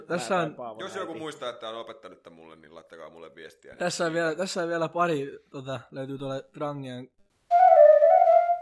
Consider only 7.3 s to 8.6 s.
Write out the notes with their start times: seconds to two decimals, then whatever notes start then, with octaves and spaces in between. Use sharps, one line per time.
7.51 F5
7.59 F#5
7.68 E5
7.76 D5
7.85 D#5
7.93 D5
8.02 E5
8.10 F#5
8.18 F5
8.25 E5
8.32 F5